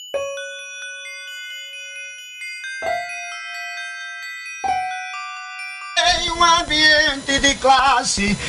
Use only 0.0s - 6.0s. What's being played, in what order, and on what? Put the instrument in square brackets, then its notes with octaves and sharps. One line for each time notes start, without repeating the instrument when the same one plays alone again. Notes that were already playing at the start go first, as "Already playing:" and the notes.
Already playing: [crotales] F#7
[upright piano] C#5 [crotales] D#7
[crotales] F#6
D#7
F#6
C7
F#7
F#7
D#7
D#7
F#7
C7
G6
[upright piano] E5
[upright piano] F5 [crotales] B6
[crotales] D#7
E6
B6
G6
G6
B6
D#7
[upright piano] G5
[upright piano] F#5 [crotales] D7
[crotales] F#6
D6
D6
D7
D6